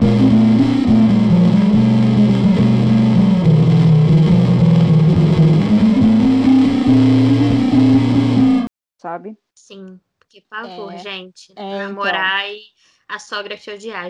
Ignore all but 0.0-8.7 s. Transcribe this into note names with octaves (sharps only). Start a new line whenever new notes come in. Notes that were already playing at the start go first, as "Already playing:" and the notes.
A#2 G#3 A#3
C4
A3 B3
B3 C#4
A#2 A3 B3
A#3
G3 A3
F3 G3
A3
F#3 G#3
B2 G3 A3
G#3
G3
F#3 G#3
G#3
B2 G3 A3
A#3
G3 A3
F#3 G#3
F#3
B2 D#3 F3
F3
D3 E3
D#3
D#3 F3
F#3
B2 F3 G3
F3
E3 F#3
D#3 F3
F#3
A2 D#3 F3
F#3
D#3 F3
G3
G#3
G3 A3
C4
A2 A3 B3
A#3 C4
C4 D4
B3 C#4
A#2 C4 D4
C#4
D4
B3 C#4
A#2 C4 D4
B3 C#4
B3 C#4
A#3 C4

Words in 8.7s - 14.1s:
sabe? Sim, porque pavor, É. gente. É, Namorar e a sogra te odiar.